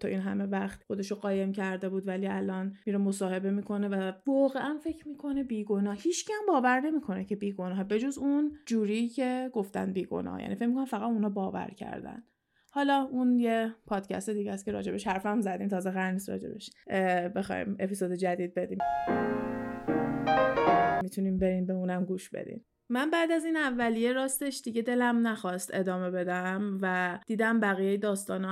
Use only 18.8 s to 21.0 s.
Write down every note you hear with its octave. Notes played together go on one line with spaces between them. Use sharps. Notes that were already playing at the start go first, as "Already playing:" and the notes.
Already playing: F5 G#5
A#2 F3 G#3 C4
C3 D#3 A#3 C#4
D#5 G5
C5 D#5
A#4 C#5
F2 D#3 G3 C#5 F5